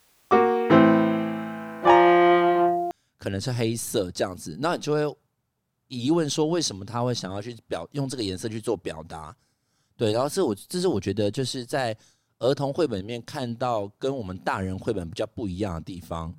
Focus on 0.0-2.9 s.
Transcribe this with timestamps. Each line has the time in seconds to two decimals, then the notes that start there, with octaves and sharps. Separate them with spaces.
0.31 A#3 F#4 D6
0.70 A2 E3 C4
1.85 F3 D5 G#5 A#5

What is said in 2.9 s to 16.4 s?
可能是黑色这样子，那你就会。疑问说：“为什么他会想要去表用这个颜色去做表达？”对，然后这我这是我觉得就是在儿童绘本里面看到跟我们大人绘本比较不一样的地方。